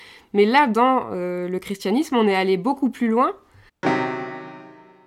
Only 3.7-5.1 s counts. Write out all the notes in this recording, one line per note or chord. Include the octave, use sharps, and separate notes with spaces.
C3 D#3 F#3